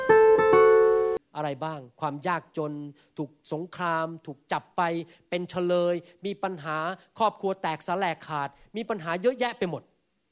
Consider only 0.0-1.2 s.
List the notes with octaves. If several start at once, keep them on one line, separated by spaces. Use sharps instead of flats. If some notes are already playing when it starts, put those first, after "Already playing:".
Already playing: C5
A4
A4
F#4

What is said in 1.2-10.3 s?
อะไรบ้าง ความยากจนถูกสงคราม ถูกจับไปเป็นเฉลยมีปัญหาครอบครัวแตกสลายขาด มีปัญหาเยอะแยะไปหมด